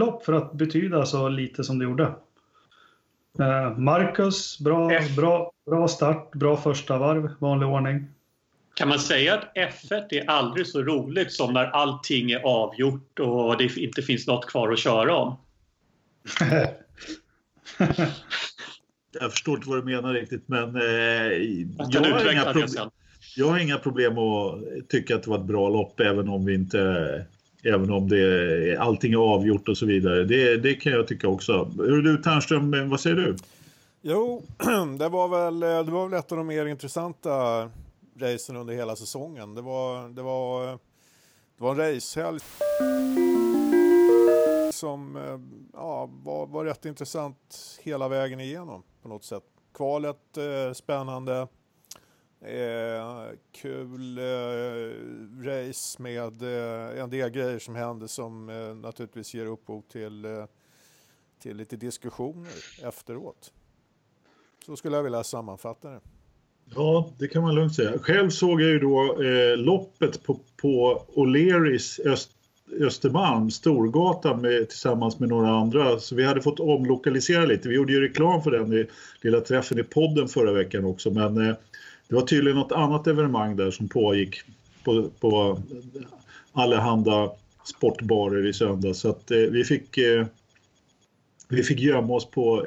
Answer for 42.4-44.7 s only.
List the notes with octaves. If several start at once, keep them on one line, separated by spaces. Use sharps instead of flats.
D5
C4
C4
F4
A#3
D4
F4
F4
A#4
D#5
D#4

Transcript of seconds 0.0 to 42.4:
lopp för att betyda så lite som det gjorde. Eh, Marcus, bra, bra, bra start, bra första varv, vanlig ordning. Kan man säga att F1 är aldrig så roligt som när allting är avgjort och det inte finns något kvar att köra om? jag förstår inte vad du menar riktigt men eh, jag, har inga problem, jag har inga problem att tycka att det var ett bra lopp även om vi inte Även om det, allting är avgjort och så vidare. Det, det kan jag tycka också. Hur du Ternström, vad säger du? Jo, det var väl, eh, det var väl ett av de mer intressanta racen under hela säsongen. Det var, det var, det var en racehelg